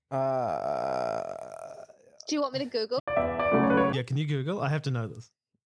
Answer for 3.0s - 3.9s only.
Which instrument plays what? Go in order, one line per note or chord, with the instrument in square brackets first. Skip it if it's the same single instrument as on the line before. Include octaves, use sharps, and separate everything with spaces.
[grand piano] D5
E2 E5
D5
C#3 F#3 A3
C#5
B4
C#5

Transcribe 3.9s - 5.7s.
Yeah, can you Google? I have to know this.